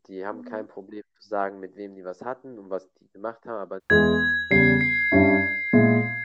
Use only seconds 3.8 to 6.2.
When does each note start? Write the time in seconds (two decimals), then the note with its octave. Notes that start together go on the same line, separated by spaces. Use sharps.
3.90 E2 E3 G#3 G#6
4.51 E2 C#3 G3 C7
4.81 C7
5.12 G2 G3 C#4 E4
5.73 A#2 G#3 E4